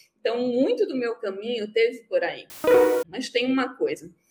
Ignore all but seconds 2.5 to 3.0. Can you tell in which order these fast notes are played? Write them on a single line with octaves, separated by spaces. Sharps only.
D#4 B4 A#4 F#4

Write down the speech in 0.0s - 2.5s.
Então, muito do meu caminho teve por aí.